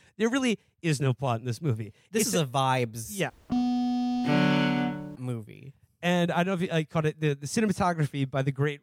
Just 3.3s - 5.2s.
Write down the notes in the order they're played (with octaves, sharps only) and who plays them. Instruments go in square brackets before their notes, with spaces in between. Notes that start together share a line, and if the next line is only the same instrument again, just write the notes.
[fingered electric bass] B3
[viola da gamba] D3 F#3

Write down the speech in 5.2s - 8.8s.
movie. and I don't know if you, I caught it the, the cinematography by the great